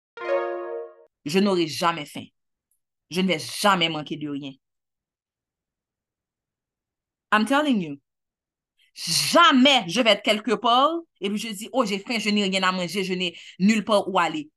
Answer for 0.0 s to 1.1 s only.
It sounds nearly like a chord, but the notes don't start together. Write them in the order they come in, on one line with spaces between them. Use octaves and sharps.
A#4 F4 D#5 C#5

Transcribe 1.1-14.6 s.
Je n'aurais jamais faim. Je ne vais jamais manquer de rien. I'm telling you. Jamais je vais être quelque part et puis je dis, oh, j'ai faim, je n'ai rien à manger, je n'ai nulle part où aller.